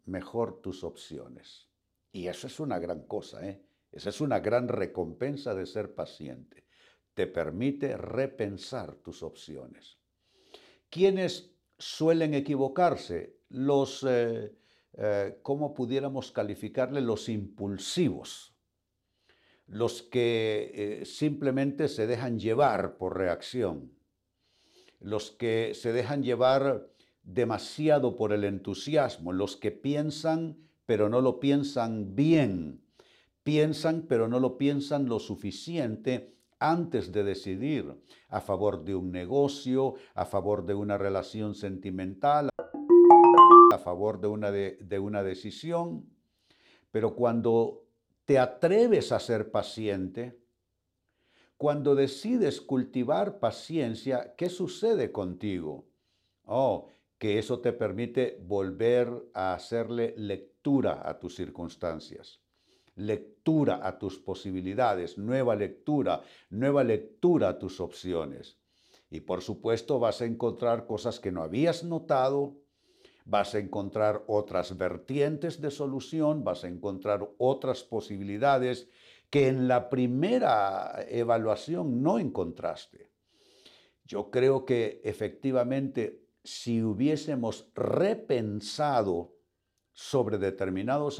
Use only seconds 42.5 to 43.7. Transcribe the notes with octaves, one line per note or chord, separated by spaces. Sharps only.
C5
D4
F4
F4
G#5
F4 A#5
C5 C6
F4 D6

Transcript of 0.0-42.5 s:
mejor tus opciones. Y eso es una gran cosa, ¿eh? Esa es una gran recompensa de ser paciente. Te permite repensar tus opciones. ¿Quiénes suelen equivocarse? Los, eh, eh, ¿cómo pudiéramos calificarle? Los impulsivos. Los que eh, simplemente se dejan llevar por reacción. Los que se dejan llevar demasiado por el entusiasmo. Los que piensan pero no lo piensan bien piensan, pero no lo piensan lo suficiente antes de decidir a favor de un negocio, a favor de una relación sentimental,